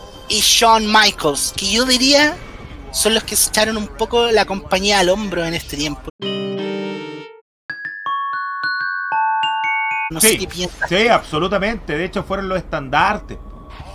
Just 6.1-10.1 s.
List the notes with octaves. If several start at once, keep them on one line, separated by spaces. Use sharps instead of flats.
C2 D3 G3 G4 D#5 C6 F#7
D3 E3 D#4 A4 A#4
G#6
A6
C#6
F#6
F#6
G6
A5
F7
C#7
D#7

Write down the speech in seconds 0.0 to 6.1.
y Shawn Michaels, que yo diría son los que se echaron un poco la compañía al hombro en este tiempo.